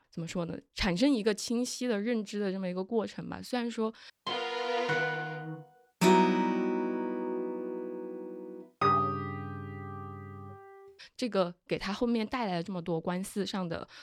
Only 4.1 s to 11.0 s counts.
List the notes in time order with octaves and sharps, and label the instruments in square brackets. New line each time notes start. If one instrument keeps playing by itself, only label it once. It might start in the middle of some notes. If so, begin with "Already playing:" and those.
[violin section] B3 F4 A#4 [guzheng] C6
[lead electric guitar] D#3 [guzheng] F#5
[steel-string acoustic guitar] F#3 G3 B3 D#4 E4 F#4
[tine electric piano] G2 [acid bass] C#3 [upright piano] G4 [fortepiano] D#6